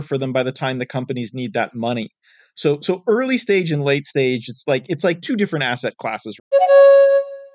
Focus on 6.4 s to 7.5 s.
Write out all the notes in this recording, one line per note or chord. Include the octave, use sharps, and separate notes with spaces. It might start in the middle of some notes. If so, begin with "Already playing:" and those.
C#5
F#5
C#5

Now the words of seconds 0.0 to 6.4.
for them by the time the companies need that money. So so early stage and late stage, it's like it's like two different asset classes